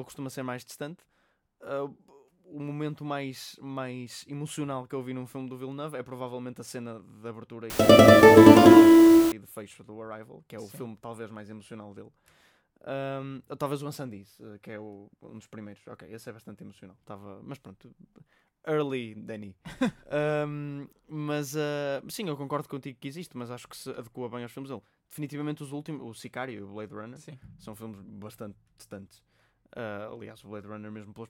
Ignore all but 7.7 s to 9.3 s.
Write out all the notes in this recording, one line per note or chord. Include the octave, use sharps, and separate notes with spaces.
E5
D5
E5
D5
A4
E4
D4
F4
E4